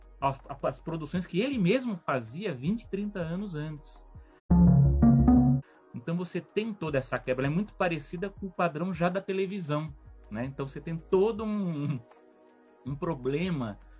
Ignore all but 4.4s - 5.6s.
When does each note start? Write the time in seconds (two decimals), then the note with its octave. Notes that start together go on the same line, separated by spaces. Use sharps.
4.50 C#2 F3
4.67 C#3
4.85 C#2
5.02 C#3 A#3
5.19 C#2
5.28 B3
5.36 C#3